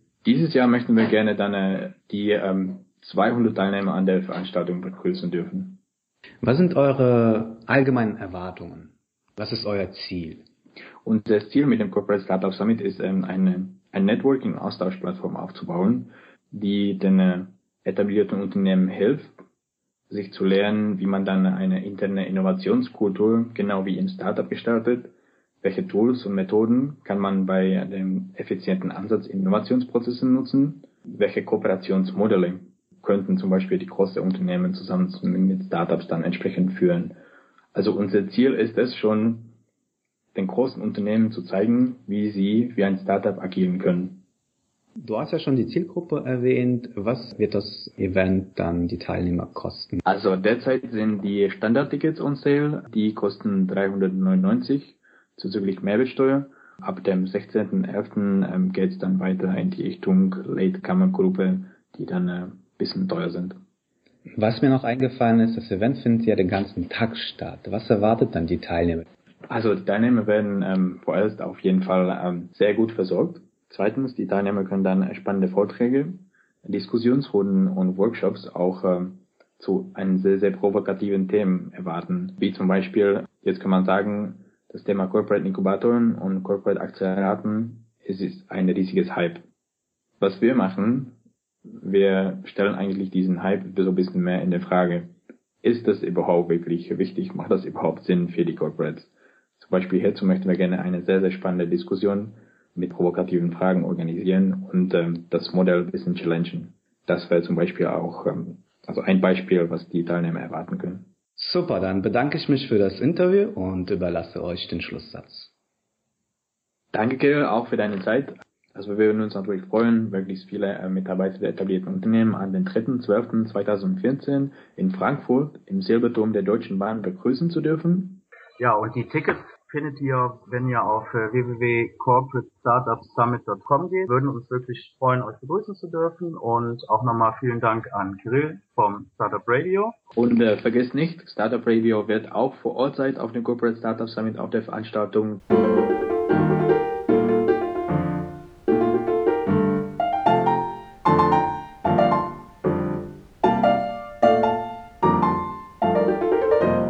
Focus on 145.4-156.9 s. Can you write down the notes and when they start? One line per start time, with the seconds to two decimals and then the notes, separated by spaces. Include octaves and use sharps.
145.50 A2 G3 A#3 F4 A4
145.63 A4 C5
145.76 G4 A#4
145.90 G4
146.01 G4
146.10 F4 A4
146.29 G2 D#3 A#3 G4
146.39 F4
146.50 G4
146.59 F4 A4
146.69 G4 A#4
147.09 A#2 G3 A#3 F4 A4
147.28 F4 A4
147.48 G4
147.61 F4
147.75 F4
147.88 F2 D3 F3
148.68 A#2 A3 G4
148.81 F4
148.94 G4
149.07 F4 A4
149.26 G4 A#4
149.47 G2 D3 A3
150.00 F5
150.13 G5
150.26 C3 F3 A3 F5 A5
150.46 G5 A#5
151.05 F2 D3 A3 A5 C6
151.18 A5 C6
151.32 G5 A#5
151.84 G2 D3 F3 A#3 F5 A5
151.98 D5 F5
152.11 A5 C6
152.64 F2 D3 G3
153.43 C3 G3 A#3 F5 A5
153.63 D5 F5
154.22 A#2 A3 D5 F5
154.43 F5 A5
155.03 F2 D3 G3 A#3 A#5 D6
155.22 A5 C6
155.82 G2 F3 A3 F5 A5
155.95 A#4 D5
156.08 G4
156.21 F4 A4
156.32 G4 A#4
156.41 A4 C5
156.51 A#4 D5
156.61 F2 C3 G3 A#3 C5 D#5